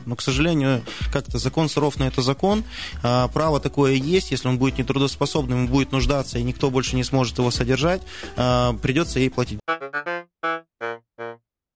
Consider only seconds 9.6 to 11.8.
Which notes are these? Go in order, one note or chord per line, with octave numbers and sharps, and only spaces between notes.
E3
C#3
D3
F3
E3
A#2
A#2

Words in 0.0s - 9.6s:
Но, к сожалению, как-то закон суров на это закон. А, право такое есть, если он будет нетрудоспособным, будет нуждаться, и никто больше не сможет его содержать, а, придется ей платить.